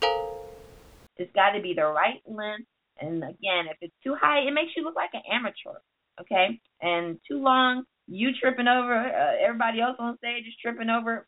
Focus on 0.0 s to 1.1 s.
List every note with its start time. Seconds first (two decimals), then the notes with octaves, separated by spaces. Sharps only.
0.02 A4 A#4 C5 F5 G#5 A#5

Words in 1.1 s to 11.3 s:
It's got to be the right length. And again, if it's too high, it makes you look like an amateur. Okay, and too long, you tripping over, uh, everybody else on stage is tripping over